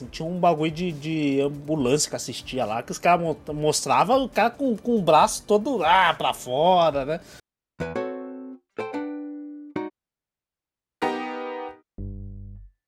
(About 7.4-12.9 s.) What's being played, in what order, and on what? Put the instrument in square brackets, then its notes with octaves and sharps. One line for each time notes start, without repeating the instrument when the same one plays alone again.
[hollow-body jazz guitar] E2 B4 G#5
C4 F#4 A4 B4 C#5
A4 C5 G5
D4 B4 F#5 G5
G#3 D#4 F#4 D5
[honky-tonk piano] B3 D#4 G4 A#4
[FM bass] F#1 [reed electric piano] G2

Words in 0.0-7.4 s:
Tinha um bagulho de, de ambulância que assistia lá, que os caras mo mostravam o cara com, com o braço todo lá pra fora, né?